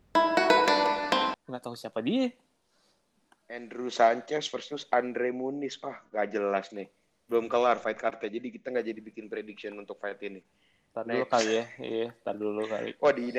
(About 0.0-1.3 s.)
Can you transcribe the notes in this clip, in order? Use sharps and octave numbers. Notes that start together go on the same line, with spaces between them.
E4
F#4
B4
D4
D4
C4